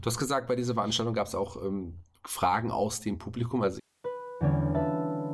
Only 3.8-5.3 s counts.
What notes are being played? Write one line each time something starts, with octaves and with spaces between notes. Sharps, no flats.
B4
E2 D3 G3 C#4
F4 B4 E5 A5